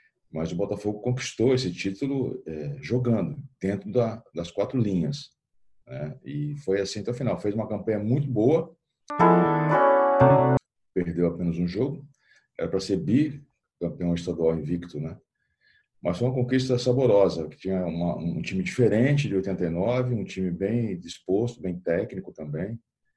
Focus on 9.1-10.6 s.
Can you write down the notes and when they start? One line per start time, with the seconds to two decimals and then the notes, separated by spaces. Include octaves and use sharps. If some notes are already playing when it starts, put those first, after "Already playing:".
Already playing: D4
9.19 F3 G#3 B3 E4 A4
9.45 D#3
9.69 C#4 F#4 B4 D5
10.20 C3 F#3 A3 D4
10.30 C#3
10.38 C3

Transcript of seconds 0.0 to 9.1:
mas o Botafogo conquistou esse título é, jogando dentro da, das quatro linhas, né? E foi assim até o final. Fez uma campanha muito boa,